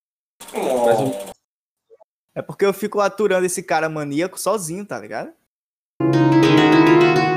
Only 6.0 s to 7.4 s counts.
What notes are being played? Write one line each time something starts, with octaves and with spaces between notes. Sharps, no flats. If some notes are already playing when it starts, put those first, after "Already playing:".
Already playing: C#3 E3 G#3 F4
D#4
E4
D#3 G#3 C#4 D#4
F#4
E4
F4
F#4
F#4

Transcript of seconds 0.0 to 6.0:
Oh. É porque eu fico aturando esse cara maníaco sozinho, tá ligado?